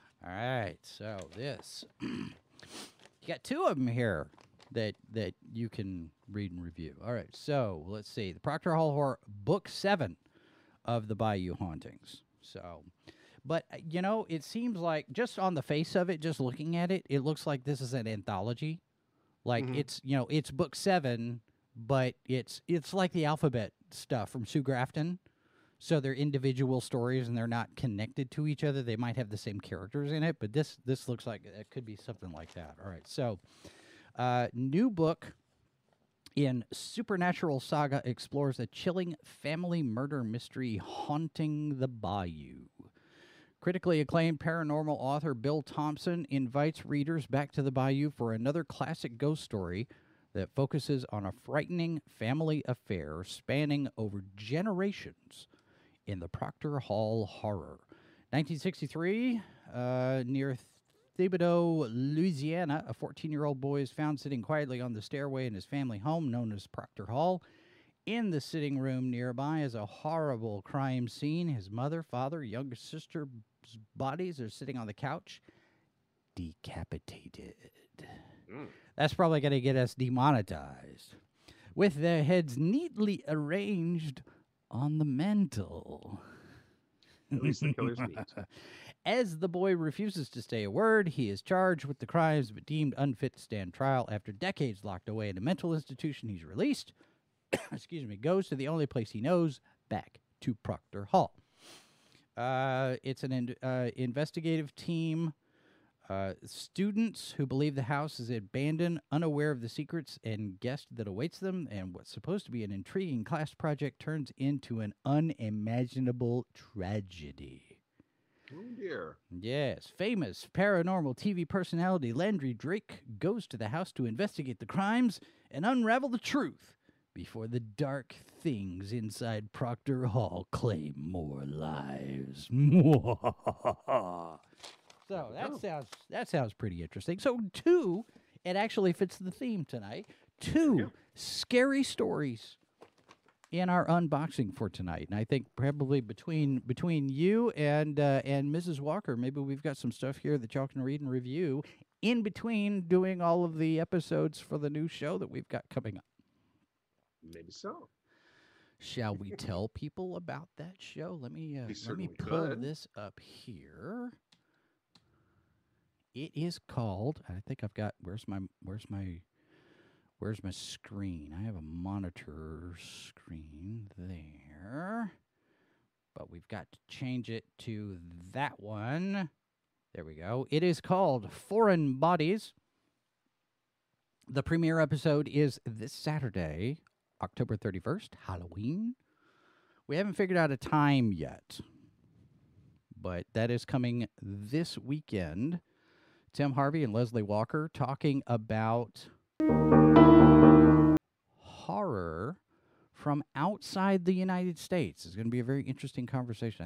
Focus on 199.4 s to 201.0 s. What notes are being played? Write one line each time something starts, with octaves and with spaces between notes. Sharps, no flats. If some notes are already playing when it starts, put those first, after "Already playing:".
Already playing: D#4
D#2
D#2
D#2 E4
D#2
D#2
D#3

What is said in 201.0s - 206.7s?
horror from outside the United States. It's going to be a very interesting conversation.